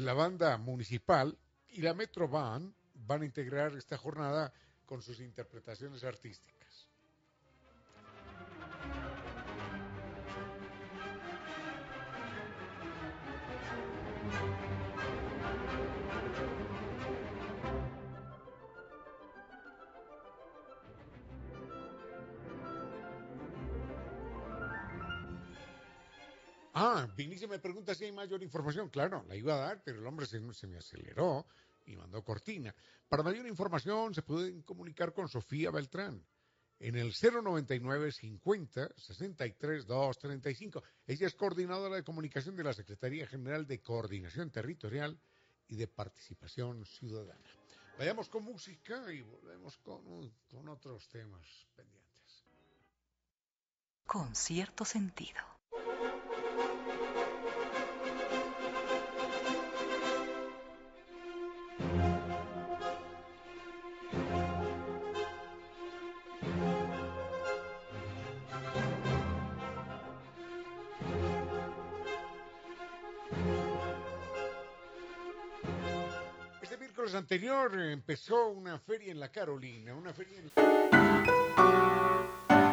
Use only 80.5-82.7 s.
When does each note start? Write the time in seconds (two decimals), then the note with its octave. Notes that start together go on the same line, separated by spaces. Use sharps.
80.57 D4 D#4 F#4 G#4 A4
80.92 C#2 G2 D3 E4 F#6 B6
81.25 B4 D#7
81.57 B1 G3 F#4 C#6 D6
82.50 A1 G2 D4 F#5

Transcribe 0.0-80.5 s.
la banda municipal y la Metro Band van a integrar esta jornada con sus interpretaciones artísticas. Ah, Vinicio me pregunta si hay mayor información. Claro, la iba a dar, pero el hombre se, se me aceleró y mandó cortina. Para mayor información se pueden comunicar con Sofía Beltrán en el 099 50 63 235. Ella es coordinadora de comunicación de la Secretaría General de Coordinación Territorial y de Participación Ciudadana. Vayamos con música y volvemos con, con otros temas pendientes. Con cierto sentido. Anterior empezó una feria en la Carolina, una feria en